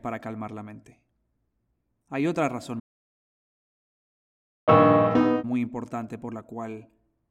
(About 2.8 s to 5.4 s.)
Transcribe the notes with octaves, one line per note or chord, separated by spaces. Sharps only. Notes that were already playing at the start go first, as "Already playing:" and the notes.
A#1 G2 D#3 D#5 C#6 E6
B3 D#4